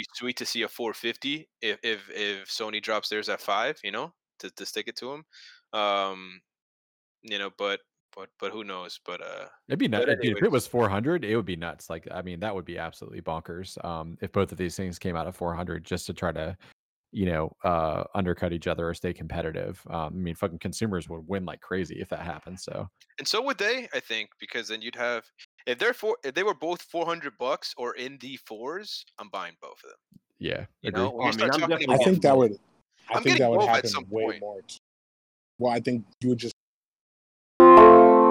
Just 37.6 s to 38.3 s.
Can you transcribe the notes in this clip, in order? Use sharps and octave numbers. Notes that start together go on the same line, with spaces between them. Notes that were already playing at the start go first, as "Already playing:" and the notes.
Already playing: C4 F4
A3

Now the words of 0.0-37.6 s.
be sweet to see a 450 if if if Sony drops theirs at five, you know, to, to stick it to them. Um, you know, but but but who knows? But uh, It'd be nuts. But If it was 400, it would be nuts. Like, I mean, that would be absolutely bonkers. Um, if both of these things came out at 400 just to try to, you know, uh, undercut each other or stay competitive. Um, I mean, fucking consumers would win like crazy if that happened. So, and so would they, I think, because then you'd have if they're four if they were both 400 bucks or in the fours, I'm buying both of them. yeah, You agree. know, when I mean, I'm talking definitely I about think that would. I I'm think that getting would both at happen some way point. more. T- Well, I think you would just.